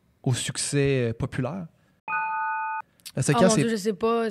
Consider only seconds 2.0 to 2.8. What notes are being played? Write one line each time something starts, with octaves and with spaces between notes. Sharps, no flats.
A5 D#6 F#6 D#7